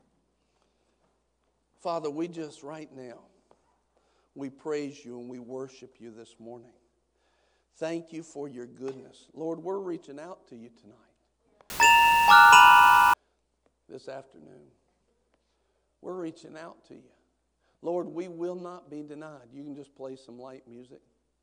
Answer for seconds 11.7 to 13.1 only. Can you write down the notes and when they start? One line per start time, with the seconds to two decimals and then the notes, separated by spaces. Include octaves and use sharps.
11.80 A#5 A6 E7 F7
12.28 G#5 A#5 D6 F6 F#6
12.52 B5 D#7 E7 F#7